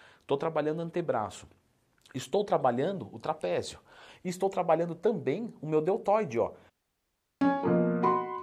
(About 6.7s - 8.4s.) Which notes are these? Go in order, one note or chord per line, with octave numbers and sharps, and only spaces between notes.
C#4
B2 F3 A#3
F#4 B5 C6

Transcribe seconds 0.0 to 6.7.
Estou trabalhando antebraço. Estou trabalhando o trapézio. E estou trabalhando também o meu deltoide, ó.